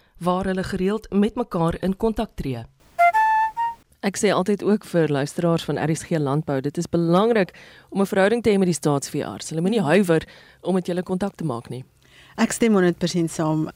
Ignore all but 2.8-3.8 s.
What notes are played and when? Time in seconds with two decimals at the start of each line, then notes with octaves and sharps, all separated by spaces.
2.99 F5
3.14 A5
3.57 A#5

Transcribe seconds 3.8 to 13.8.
Ek sê altyd ook vir luisteraars van RSG Landbou, dit is belangrik om 'n verhouding te hê met die staatsveearts. Hulle moenie huiwer om met julle kontak te maak nie. Ek stem 100% saam.